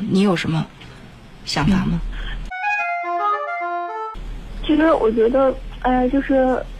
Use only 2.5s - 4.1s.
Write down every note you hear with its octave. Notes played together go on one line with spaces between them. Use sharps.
F#5
G#5
F5
F4
G#4
D5
F5
F4
A4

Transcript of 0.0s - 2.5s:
你有什么想法吗？